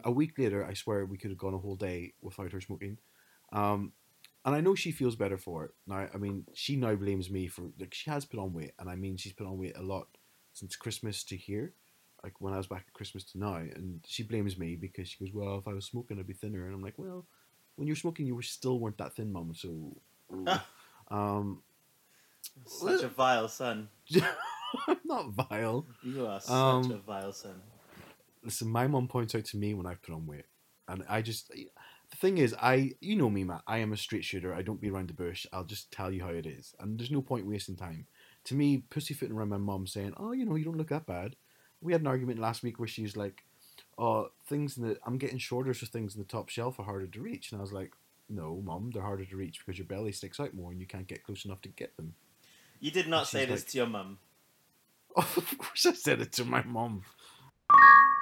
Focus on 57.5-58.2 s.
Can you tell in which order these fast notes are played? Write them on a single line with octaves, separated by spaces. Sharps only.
D6 C#6 A#6 G#6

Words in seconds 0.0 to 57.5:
a week later, I swear we could have gone a whole day without her smoking. Um, and I know she feels better for it. Now, I mean, she now blames me for, like, she has put on weight. And I mean, she's put on weight a lot since Christmas to here. Like, when I was back at Christmas to now. And she blames me because she goes, well, if I was smoking, I'd be thinner. And I'm like, well, when you're smoking, you were still weren't that thin, mum. So, um, such a vile son. I'm not vile. You are such Um, a vile son. Listen, my mum points out to me when I've put on weight, and I just eh, the thing is, I you know me, Matt. I am a straight shooter. I don't be around the bush. I'll just tell you how it is, and there's no point wasting time. To me, pussyfooting around my mum saying, "Oh, you know, you don't look that bad." We had an argument last week where she's like, "Oh, things in the I'm getting shorter, so things in the top shelf are harder to reach," and I was like, "No, mum, they're harder to reach because your belly sticks out more and you can't get close enough to get them." You did not say this like- to your mum. of course, I said it to my mum.